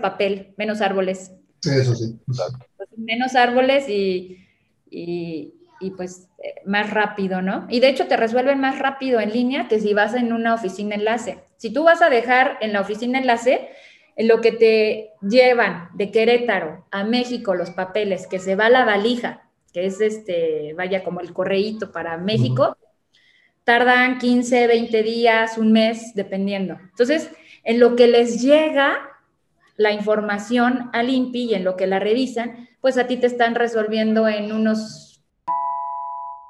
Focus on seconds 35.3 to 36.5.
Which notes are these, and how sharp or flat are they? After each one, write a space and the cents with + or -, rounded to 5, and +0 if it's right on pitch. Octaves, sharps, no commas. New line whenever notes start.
F5 -45 G#5 +35 B5 +0